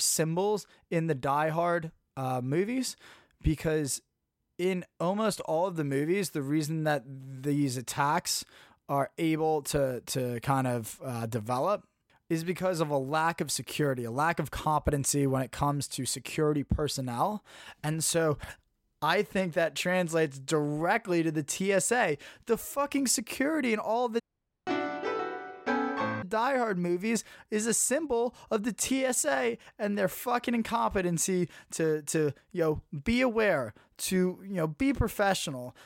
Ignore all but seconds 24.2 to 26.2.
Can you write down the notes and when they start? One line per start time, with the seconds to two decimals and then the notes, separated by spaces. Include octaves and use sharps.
24.67 D4 E4 F#4
25.03 G4 A4 B4
25.19 F#4
25.66 B3 C#4 A4 G5 G#5 B5
25.97 A2 C5 A5 C#6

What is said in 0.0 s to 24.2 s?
symbols in the Die Hard uh, movies because in almost all of the movies, the reason that these attacks are able to to kind of uh, develop is because of a lack of security, a lack of competency when it comes to security personnel. And so I think that translates directly to the TSA. The fucking security in all the